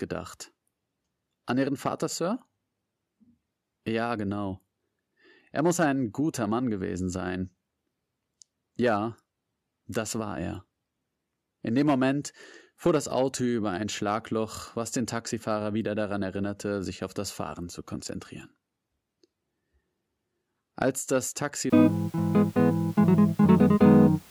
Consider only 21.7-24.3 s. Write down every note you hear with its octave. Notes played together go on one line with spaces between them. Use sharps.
G#2 E3 B3 D#4
G#2 E3
G#3 B3
G#2 E3 G#3 B3
G#2 E3 G#3
F#3
G#3
F#2 D#3 G#3
F#3 A3
G#3 B3
G#3
F#2 D#3 G#3 B3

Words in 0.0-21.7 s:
gedacht. An Ihren Vater, Sir? Ja, genau. Er muss ein guter Mann gewesen sein. Ja, das war er. In dem Moment fuhr das Auto über ein Schlagloch, was den Taxifahrer wieder daran erinnerte, sich auf das Fahren zu konzentrieren. Als das Taxi